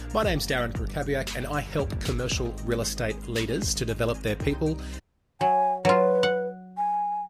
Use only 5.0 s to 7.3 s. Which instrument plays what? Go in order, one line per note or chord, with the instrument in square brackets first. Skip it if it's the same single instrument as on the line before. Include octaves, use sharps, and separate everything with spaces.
[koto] F#3 [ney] G#5
[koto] F#3 F4 [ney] B4
[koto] F#5
[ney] G#5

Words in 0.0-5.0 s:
My name's Darren Krakowiak and I help commercial real estate leaders to develop their people